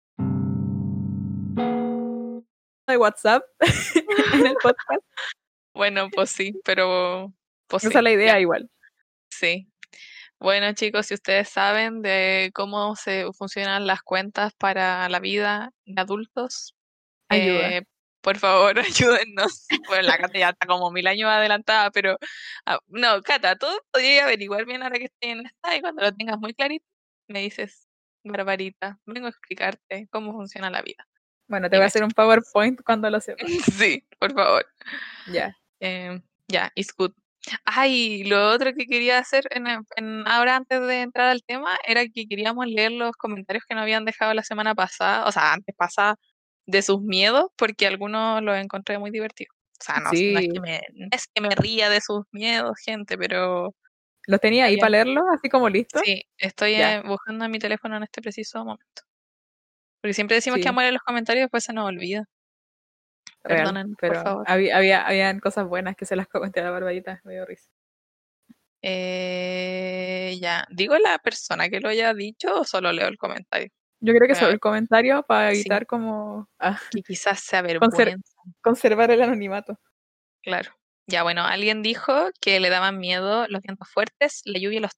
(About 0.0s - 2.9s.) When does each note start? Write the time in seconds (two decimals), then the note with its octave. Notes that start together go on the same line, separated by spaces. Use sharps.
0.19 D2 G2 C3
1.57 A#3 G#4 B4 F5 F#5